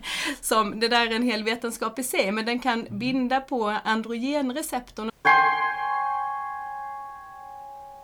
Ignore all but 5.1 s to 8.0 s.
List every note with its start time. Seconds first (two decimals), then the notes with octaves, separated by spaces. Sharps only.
5.25 C#5 G5 G#5 C6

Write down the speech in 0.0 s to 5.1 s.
som, det där är en hel vetenskap i sig, men den kan binda på androgenreceptorn